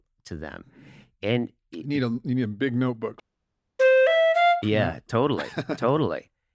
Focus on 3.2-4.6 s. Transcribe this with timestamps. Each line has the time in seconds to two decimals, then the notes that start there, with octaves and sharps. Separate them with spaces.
3.80 C5
4.07 E5
4.35 F5